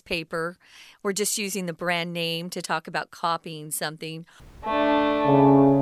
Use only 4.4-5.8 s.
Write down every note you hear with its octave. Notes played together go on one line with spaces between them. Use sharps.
A3 D4
C#3